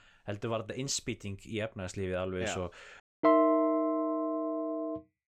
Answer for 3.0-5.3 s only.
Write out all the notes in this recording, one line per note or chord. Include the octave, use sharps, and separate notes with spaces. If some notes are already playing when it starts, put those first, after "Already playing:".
D#4 A#4 E5 C6